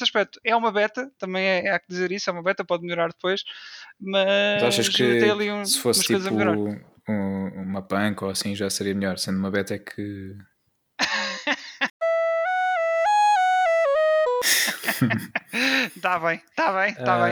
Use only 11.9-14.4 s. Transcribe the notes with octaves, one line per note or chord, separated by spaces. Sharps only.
E5
F#5
E5
G#5
F#5
E5
C#5
D#5
B4